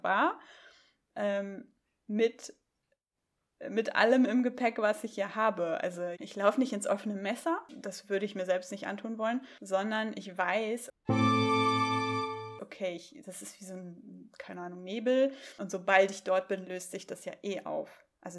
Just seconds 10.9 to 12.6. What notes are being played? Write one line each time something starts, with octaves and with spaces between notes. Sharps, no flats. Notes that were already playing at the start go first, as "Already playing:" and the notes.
A2 C4 A4 D6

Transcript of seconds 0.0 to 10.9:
war, ähm, mit mit allem im Gepäck, was ich hier habe. Also ich laufe nicht ins offene Messer, das würde ich mir selbst nicht antun wollen, sondern ich weiß,